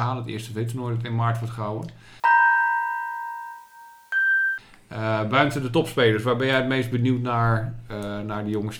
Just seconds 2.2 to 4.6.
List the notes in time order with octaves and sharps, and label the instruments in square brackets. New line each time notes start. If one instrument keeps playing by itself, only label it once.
[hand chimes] A#5 B5 G6
G6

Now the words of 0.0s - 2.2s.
halen. Het eerste V-toernooi dat in maart wordt gehouden.